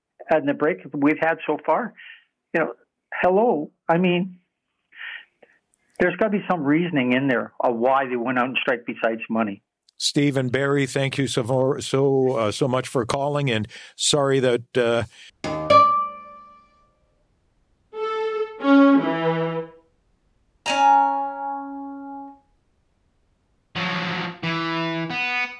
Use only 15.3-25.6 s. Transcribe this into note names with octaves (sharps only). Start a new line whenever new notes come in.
D#2
D5
A4
C#4
E3
C#4 G#5 A#5
F3 F#3
E3
B3